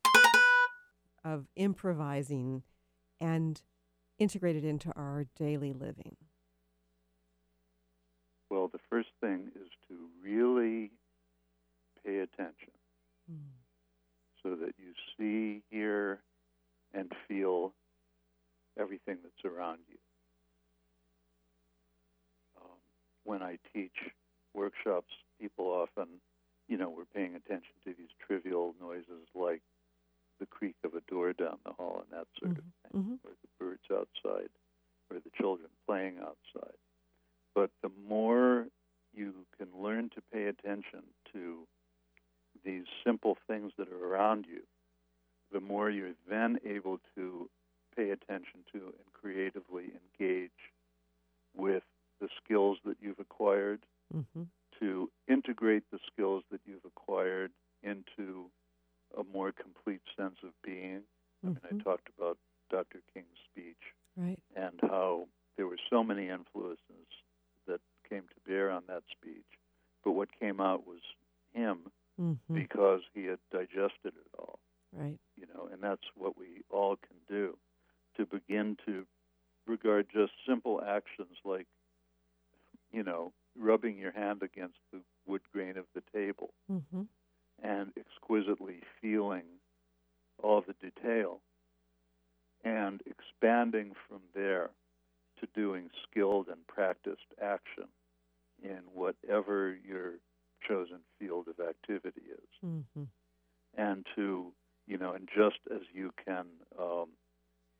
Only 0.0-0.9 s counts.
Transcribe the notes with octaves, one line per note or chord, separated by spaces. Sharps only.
C6
B4
A#5
B4